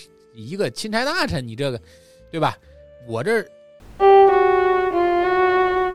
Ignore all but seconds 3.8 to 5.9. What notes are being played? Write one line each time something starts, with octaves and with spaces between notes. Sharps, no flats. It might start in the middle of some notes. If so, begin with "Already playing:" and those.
G4
F#4
F4
F#4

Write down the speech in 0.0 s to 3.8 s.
一个钦差大臣，你这个对吧？我这